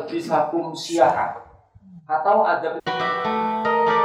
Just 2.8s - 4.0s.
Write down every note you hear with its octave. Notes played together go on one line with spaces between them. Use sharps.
F#4 B4 G5
G4 E5
A3
A#4 D#5
A3 G4 A#4 D5